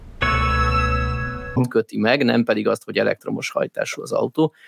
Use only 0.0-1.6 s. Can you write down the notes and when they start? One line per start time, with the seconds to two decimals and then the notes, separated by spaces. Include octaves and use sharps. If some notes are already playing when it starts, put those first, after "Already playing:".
0.22 C#2 B2 A3 B4 C#5 C#6 E6